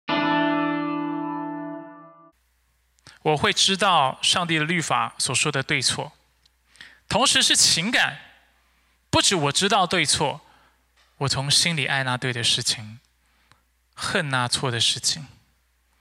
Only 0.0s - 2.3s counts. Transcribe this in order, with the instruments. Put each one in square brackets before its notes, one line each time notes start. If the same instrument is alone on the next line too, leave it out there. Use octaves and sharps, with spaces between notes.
[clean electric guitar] E3 D4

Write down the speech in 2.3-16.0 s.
我会知道上帝的律法所说的对错。同时是情感，不止我知道对错，我从心里爱那对的事情，恨那错的事情。